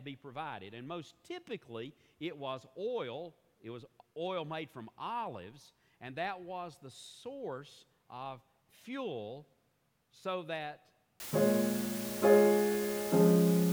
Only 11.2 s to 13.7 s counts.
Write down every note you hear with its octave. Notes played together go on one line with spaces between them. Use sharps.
A#2 G#3 F4 C#5
G#3 F4 G#4 C#5
F3 G#3 C#4 G#4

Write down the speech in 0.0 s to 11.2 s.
be provided. And most typically, it was oil. It was oil made from olives, and that was the source of fuel so that